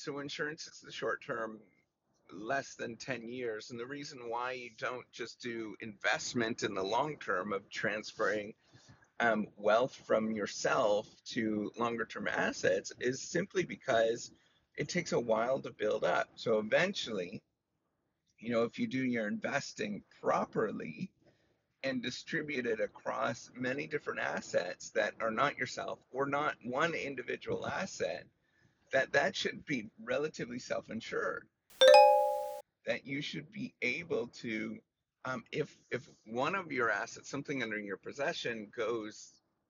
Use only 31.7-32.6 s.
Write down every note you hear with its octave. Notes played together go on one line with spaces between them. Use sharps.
C5
D5
G#5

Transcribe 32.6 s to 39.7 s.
That you should be able to, um, if if one of your assets, something under your possession, goes,